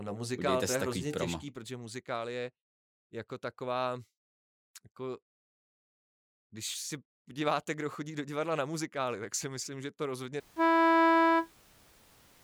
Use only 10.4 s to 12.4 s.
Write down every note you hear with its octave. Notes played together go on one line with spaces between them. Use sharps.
E4